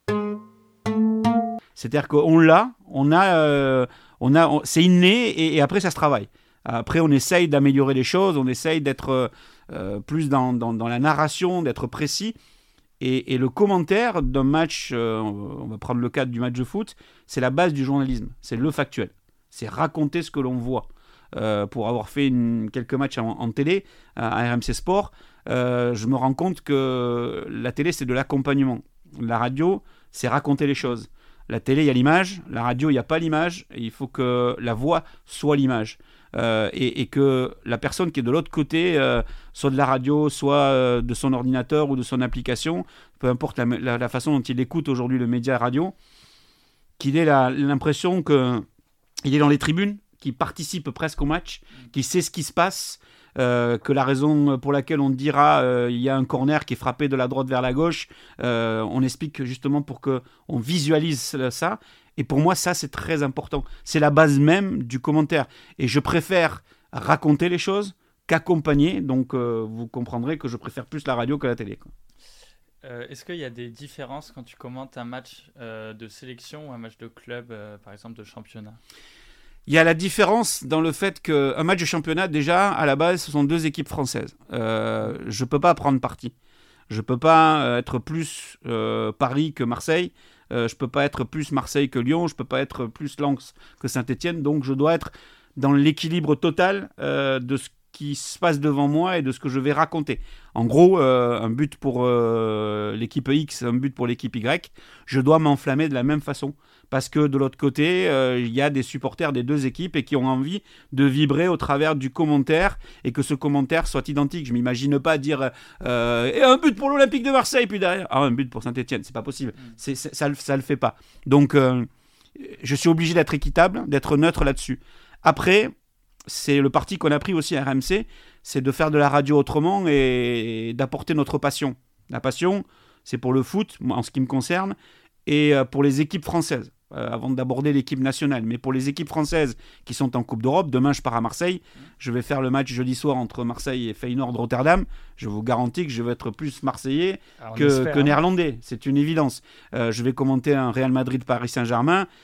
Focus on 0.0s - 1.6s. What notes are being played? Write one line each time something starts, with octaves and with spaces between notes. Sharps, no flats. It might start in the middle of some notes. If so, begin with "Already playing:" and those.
G#3
A3
A#3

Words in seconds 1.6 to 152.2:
C'est-à-dire qu'on l'a, on a, euh, on a, c'est inné et, après ça se travaille. Après, on essaye d'améliorer les choses, on essaye d'être euh, plus dans, dans, dans, la narration, d'être précis. Et, le commentaire d'un match, euh, on va prendre le cadre du match de foot, c'est la base du journalisme, c'est le factuel. C'est raconter ce que l'on voit. Euh, pour avoir fait quelques matchs en, télé à, RMC Sport, euh, je me rends compte que la télé, c'est de l'accompagnement. La radio, c'est raconter les choses. La télé, il y a l'image. La radio, il n'y a pas l'image. Il faut que la voix soit l'image. Euh, et, que la personne qui est de l'autre côté, euh, soit de la radio, soit euh, de son ordinateur ou de son application, peu importe la, façon dont il écoute aujourd'hui le média radio, qu'il ait l'impression qu'il est dans les tribunes, qu'il participe presque au match, qu'il sait ce qui se passe, que la raison pour laquelle on dira il y a un corner qui est frappé de la droite vers la gauche, on explique justement pour que on visualise ça et pour moi, ça, c'est très important. C'est la base même du commentaire. Et je préfère raconter les choses qu'accompagner. Donc, euh, vous comprendrez que je préfère plus la radio que la télé. Euh, est-ce qu'il y a des différences quand tu commentes un match euh, de sélection ou un match de club, par exemple de championnat? Il y a la différence dans le fait qu'un match de championnat, déjà, à la base, ce sont deux équipes françaises. je ne peux pas prendre parti. Je ne peux pas être plus Paris que Marseille. Euh, je peux pas être plus Marseille que Lyon, je peux pas être plus Lens que Saint-Etienne, donc je dois être dans l'équilibre total euh, de ce qui se passe devant moi et de ce que je vais raconter. En gros, euh, un but pour euh, l'équipe X, un but pour l'équipe Y, je dois m'enflammer de la même façon. Parce que de l'autre côté, euh, il y a des supporters des deux équipes et qui ont envie de vibrer au travers du commentaire et que ce commentaire soit identique. Je m'imagine pas dire et un but pour l'Olympique de Marseille, puis derrière, ah, un but pour Saint-Etienne, c'est pas possible. Mm. C'est, ça, ça le fait pas. Donc, je suis obligé d'être équitable, d'être neutre là-dessus. Après, c'est le parti qu'on a pris aussi à RMC, c'est de faire de la radio autrement et d'apporter notre passion. La passion, c'est pour le foot, en ce qui me concerne, et euh, pour les équipes françaises, euh, avant d'aborder l'équipe nationale. Mais pour les équipes françaises qui sont en Coupe d'Europe, demain je pars à Marseille, je vais faire le match jeudi soir entre Marseille et Feyenoord Rotterdam. Je vous garantis que je vais être plus marseillais que, que, hein. néerlandais, c'est une évidence. Euh, je vais commenter un Real Madrid-Paris Saint-Germain,